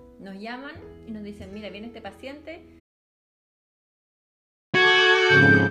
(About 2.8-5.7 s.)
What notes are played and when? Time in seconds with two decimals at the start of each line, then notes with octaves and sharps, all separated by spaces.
4.75 F#4 A4 D6 G6 G#6
5.29 F2 G#2 C#3 G6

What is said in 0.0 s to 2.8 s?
Nos llaman y nos dicen, mira, viene este paciente